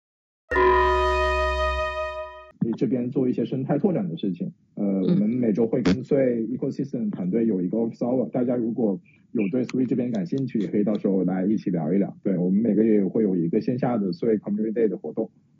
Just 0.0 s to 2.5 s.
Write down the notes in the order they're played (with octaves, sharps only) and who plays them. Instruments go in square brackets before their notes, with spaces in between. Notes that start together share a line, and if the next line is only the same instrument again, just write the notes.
[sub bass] C2 [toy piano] F#4 B4 [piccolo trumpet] D#5 [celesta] B5 A6 A#6